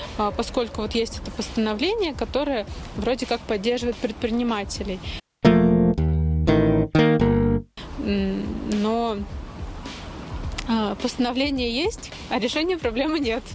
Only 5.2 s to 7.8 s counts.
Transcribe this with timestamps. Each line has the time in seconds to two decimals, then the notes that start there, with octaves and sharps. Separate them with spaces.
5.45 E1 F3 A3 A#3
5.98 D#2
6.47 A1 A2 D#3
6.95 D#3 A#3
7.20 G1 A#3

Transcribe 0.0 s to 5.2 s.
а, поскольку вот есть это постановление, которое вроде как поддерживает предпринимателей.